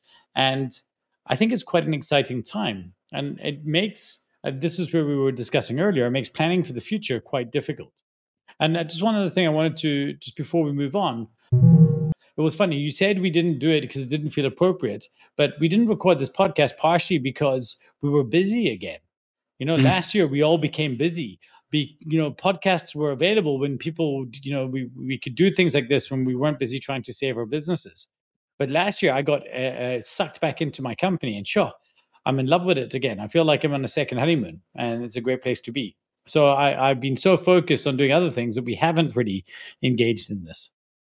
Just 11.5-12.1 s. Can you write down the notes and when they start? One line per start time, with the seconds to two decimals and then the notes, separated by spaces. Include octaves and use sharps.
11.52 B2
11.62 E3
11.72 D#3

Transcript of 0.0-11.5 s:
And I think it's quite an exciting time. And it makes, uh, this is where we were discussing earlier, it makes planning for the future quite difficult. And uh, just one other thing I wanted to, just before we move on,